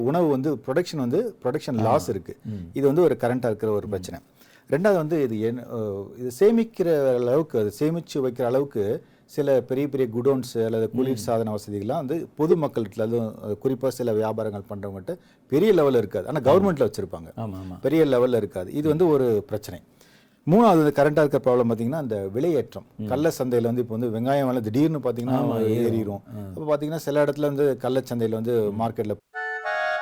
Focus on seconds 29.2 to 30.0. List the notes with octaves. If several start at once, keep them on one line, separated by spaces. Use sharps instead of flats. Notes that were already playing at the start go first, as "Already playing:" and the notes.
A4 F#5
D#5 F5 F#5 G#5 C#6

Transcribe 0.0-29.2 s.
உணவு வந்து ப்ரொடக்ஷன் வந்து ப்ரொடக்ஷன் லாஸ் இருக்குது இது வந்து ஒரு கரண்ட்டாக இருக்கிற ஒரு பிரச்சனை. ரெண்டாவது வந்து இது என் இது சேமிக்கிற அளவுக்கு அது சேமித்து வைக்கிற அளவுக்கு சில பெரிய பெரிய குடோன்ஸ் அல்லது குளிர் சாதன வசதிகள்லாம் வந்து பொதுமக்கள்கிட்ட அதுவும் குறிப்பாக சில வியாபாரங்கள் பண்ணுறவங்ககிட்ட பெரிய லெவலில் இருக்காது. ஆனால் கவர்மெண்ட்டில் வச்சுருப்பாங்க. பெரிய லெவலில் இருக்காது. இது வந்து ஒரு பிரச்சனை. மூணாவது கரண்டாக இருக்கிற ப்ராப்ளம் பார்த்தீங்கன்னா அந்த விலையேற்றம். கள்ள சந்தையில் வந்து இப்போ வந்து வெங்காயம் விலை திடீர்னு பார்த்தீங்கன்னா ஏறிடும் அப்போ பார்த்தீங்கன்னா சில இடத்துல வந்து கள்ளச்சந்தையில் வந்து மார்க்கெட்டில்